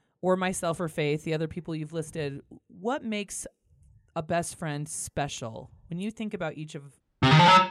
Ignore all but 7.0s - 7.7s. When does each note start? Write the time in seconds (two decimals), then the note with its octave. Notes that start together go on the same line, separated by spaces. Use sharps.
7.23 C3
7.31 D#3
7.39 F3
7.48 F#3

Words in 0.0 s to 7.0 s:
or myself or Faith, the other people you've listed, what makes a best friend special? When you think about each of,